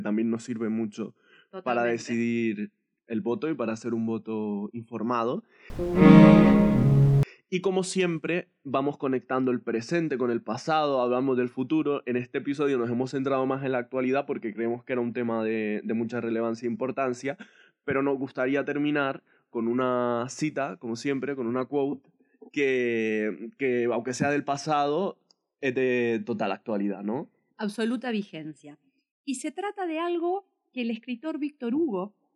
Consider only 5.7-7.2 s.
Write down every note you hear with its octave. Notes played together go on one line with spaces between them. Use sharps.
F3
D#3 F#3 G#3 C#4
F3
F3
D#3
C#3
B2
C#3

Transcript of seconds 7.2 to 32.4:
Y como siempre, vamos conectando el presente con el pasado, hablamos del futuro. En este episodio nos hemos centrado más en la actualidad porque creemos que era un tema de, mucha relevancia e importancia, pero nos gustaría terminar con una cita, como siempre, con una quote que, que aunque sea del pasado, es de total actualidad, ¿no? Absoluta vigencia. Y se trata de algo que el escritor Víctor Hugo